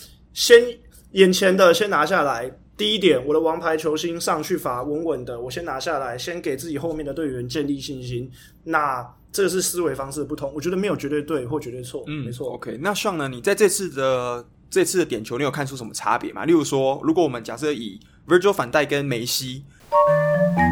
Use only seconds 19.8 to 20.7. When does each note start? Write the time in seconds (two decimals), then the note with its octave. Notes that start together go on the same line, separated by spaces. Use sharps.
19.92 D5 A#5 C#6
20.07 D#3 D5
20.34 F3
20.57 E2 B3 G#5 A#6